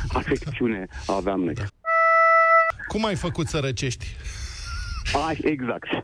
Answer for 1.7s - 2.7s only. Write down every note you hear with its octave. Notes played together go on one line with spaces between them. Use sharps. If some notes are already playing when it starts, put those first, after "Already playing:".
E5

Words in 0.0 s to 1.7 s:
afecțiune aveam noi.